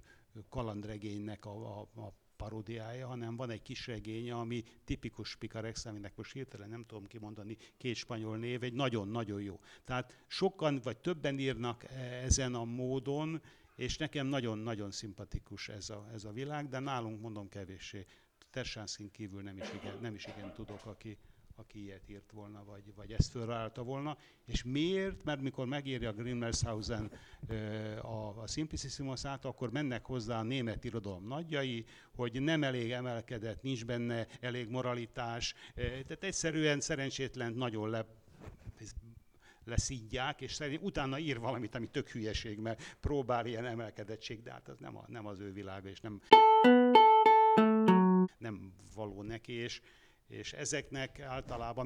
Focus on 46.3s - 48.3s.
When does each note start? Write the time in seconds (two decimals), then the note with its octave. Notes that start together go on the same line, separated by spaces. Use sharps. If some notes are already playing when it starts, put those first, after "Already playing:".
46.33 A4
46.64 B3
46.95 A4
47.26 A4
47.58 A3
47.88 F#3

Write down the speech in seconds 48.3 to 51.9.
nem való neki, és, és ezeknek általában,